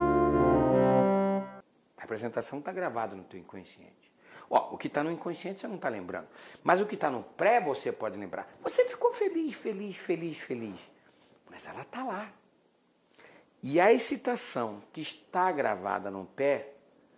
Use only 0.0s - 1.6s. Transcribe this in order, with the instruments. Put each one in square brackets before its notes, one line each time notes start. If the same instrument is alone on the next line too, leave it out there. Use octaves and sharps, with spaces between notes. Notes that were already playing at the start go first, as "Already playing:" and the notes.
Already playing: [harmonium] D2 F4
C3 F4
D#4
G3 C4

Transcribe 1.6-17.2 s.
A representação está gravada no teu inconsciente. Ó, o que está no inconsciente você não está lembrando. Mas o que está no pré você pode lembrar. Você ficou feliz, feliz, feliz, feliz. Mas ela está lá. E a excitação que está gravada no pé,